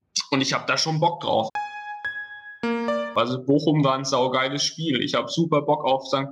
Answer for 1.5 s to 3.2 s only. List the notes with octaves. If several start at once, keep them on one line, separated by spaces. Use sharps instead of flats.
G#5
G#6
A#3
D5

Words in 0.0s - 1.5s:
und ich habe da schon Bock drauf.